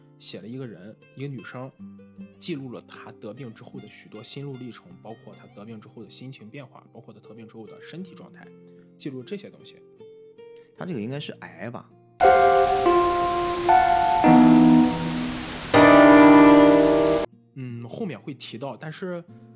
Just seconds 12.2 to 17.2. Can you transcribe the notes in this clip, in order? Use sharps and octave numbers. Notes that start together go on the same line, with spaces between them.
G4 C5 F5 F#5
F4
F5 F#5 A5
E3 B3 D#4
D#3 E3 G3 D4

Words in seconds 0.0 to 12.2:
写了一个人，一个女生，记录了她得病之后的许多心路历程，包括她得病之后的心情变化，包括她得病之后的身体状态，记录这些东西。他这个应该是癌吧？